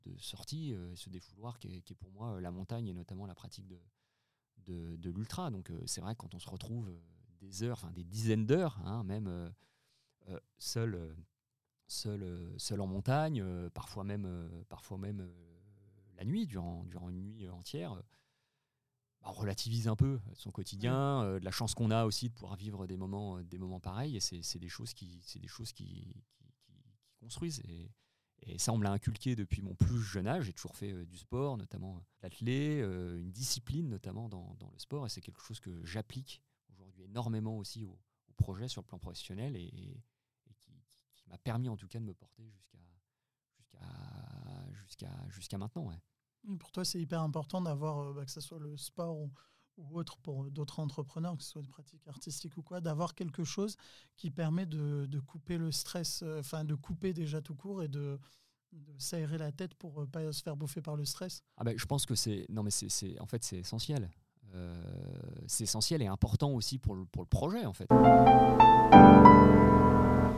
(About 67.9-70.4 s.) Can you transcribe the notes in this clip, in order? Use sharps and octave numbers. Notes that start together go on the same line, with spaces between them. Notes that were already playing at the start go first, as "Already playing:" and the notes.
Already playing: C2 B2 A3 C4
F5
G5
A5
E1 D2 D3 G3 B3 G5
B5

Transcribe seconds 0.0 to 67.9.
sortie, ce défouloir qui est, qui est, pour moi la montagne et notamment la pratique de, de, de l'ultra. Donc c'est vrai quand on se retrouve des heures, enfin des dizaines d'heures, hein, même seul, seul, seul en montagne, parfois même, parfois même la nuit, durant, durant une nuit entière, bah, on relativise un peu son quotidien, euh, de la chance qu'on a aussi de pouvoir vivre des moments, euh, des moments pareils. Et c'est des choses qui, des choses qui, qui, construisent. Et, et, ça, on me l'a inculqué depuis mon plus jeune âge. J'ai toujours fait euh, du sport, notamment l'athlé, une discipline notamment dans, dans le sport. Et c'est quelque chose que j'applique aujourd'hui énormément aussi au, projet sur le plan professionnel et, qui, m'a permis en tout cas de me porter jusqu'à jusqu'à jusqu'à maintenant. Ouais. pour toi, c'est hyper important d'avoir, euh, bah, que ce soit le sport ou, autre pour d'autres entrepreneurs, que ce soit des pratiques artistiques ou quoi, d'avoir quelque chose qui permet de, de couper le stress, euh, enfin de couper déjà tout court et de, s'aérer la tête pour ne euh, pas se faire bouffer par le stress. Ah ben, je pense que c'est non mais c'est en fait c'est essentiel. c'est essentiel et important aussi pour le, pour le projet en fait.